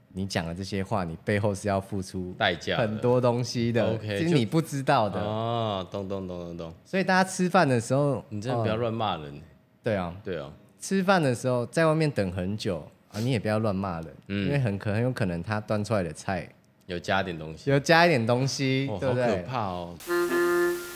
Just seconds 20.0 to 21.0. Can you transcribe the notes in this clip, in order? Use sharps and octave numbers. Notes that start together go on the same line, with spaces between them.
F3
C3 F3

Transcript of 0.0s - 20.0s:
你讲的这些话，你背后是要付出代价很多东西的，其实你不知道的哦。懂懂懂懂懂。所以大家吃饭的时候，你真的不要乱骂人。对啊，对啊。吃饭的时候在外面等很久啊，你也不要乱骂人，因为很可很有可能他端出来的菜有加点东西，有加一点东西，对不对？好可怕哦！